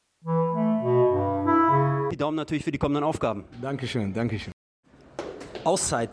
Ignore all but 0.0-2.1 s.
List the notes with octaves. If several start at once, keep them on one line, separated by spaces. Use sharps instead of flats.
E3
A3
B2
G2
E4
C#3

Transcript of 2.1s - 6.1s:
die Daumen natürlich für die kommenden Aufgaben. Dankeschön, Dankeschön. Auszeit,